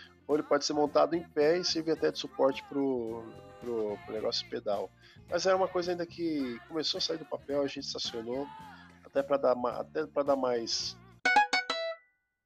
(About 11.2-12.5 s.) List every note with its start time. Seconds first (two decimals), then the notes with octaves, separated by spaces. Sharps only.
11.25 F#5
11.36 G#5
11.53 F#5
11.70 E5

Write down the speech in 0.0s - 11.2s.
ou ele pode ser montado em pé e servir até de suporte para o negócio pedal. Mas é uma coisa ainda que começou a sair do papel, a gente estacionou, até para dar, até dar mais